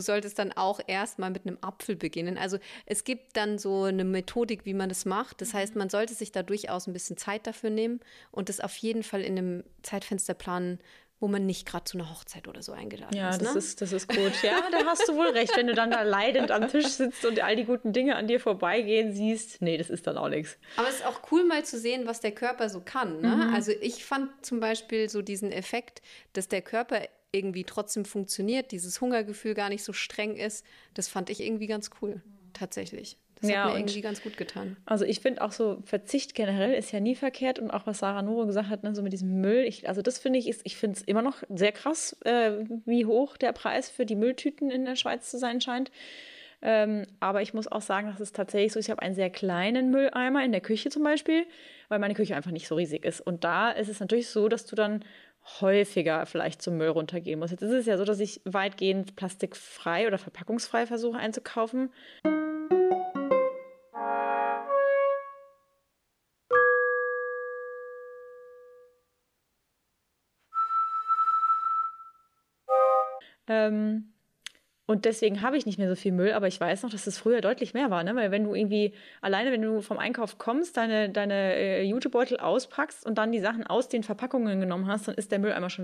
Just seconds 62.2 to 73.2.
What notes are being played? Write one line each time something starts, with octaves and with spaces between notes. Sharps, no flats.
D#4
F#4
F#5
C#4
C5
G#3 A#3 C#4 F5 G#5
C#5
B4 D6 G#6
E6
C5 D#5 G5 D#6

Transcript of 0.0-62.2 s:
solltest dann auch erstmal mit einem Apfel beginnen. Also es gibt dann so eine Methodik, wie man das macht. Das heißt, man sollte sich da durchaus ein bisschen Zeit dafür nehmen und das auf jeden Fall in einem Zeitfenster planen, wo man nicht gerade zu einer Hochzeit oder so eingeladen ja, ist. Ja, das, ne? ist, das ist gut. Ja, da hast du wohl recht. Wenn du dann da leidend am Tisch sitzt und all die guten Dinge an dir vorbeigehen siehst, nee, das ist dann auch nichts. Aber es ist auch cool, mal zu sehen, was der Körper so kann. Ne? Mhm. Also ich fand zum Beispiel so diesen Effekt, dass der Körper irgendwie trotzdem funktioniert, dieses Hungergefühl gar nicht so streng ist, das fand ich irgendwie ganz cool, tatsächlich. Das ja, hat mir irgendwie ganz gut getan. Also ich finde auch so Verzicht generell ist ja nie verkehrt und auch was Sarah Noro gesagt hat, ne, so mit diesem Müll. Ich, also das finde ich ist, ich finde es immer noch sehr krass, äh, wie hoch der Preis für die Mülltüten in der Schweiz zu sein scheint. Ähm, aber ich muss auch sagen, dass es tatsächlich so ist. Ich habe einen sehr kleinen Mülleimer in der Küche zum Beispiel, weil meine Küche einfach nicht so riesig ist. Und da ist es natürlich so, dass du dann häufiger vielleicht zum Müll runtergehen musst. Jetzt ist es ja so, dass ich weitgehend plastikfrei oder verpackungsfrei versuche einzukaufen.